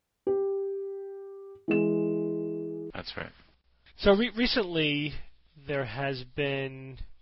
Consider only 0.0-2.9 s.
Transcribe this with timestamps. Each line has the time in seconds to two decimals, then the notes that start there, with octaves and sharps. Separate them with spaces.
0.27 G4
1.68 E3 G#3 E7